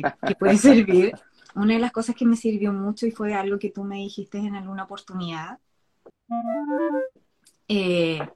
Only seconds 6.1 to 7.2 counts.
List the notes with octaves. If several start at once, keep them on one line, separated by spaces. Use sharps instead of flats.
A#3
A#3
E5
D4
D4
C5
E4 D5
D4
C5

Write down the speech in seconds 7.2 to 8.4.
eh,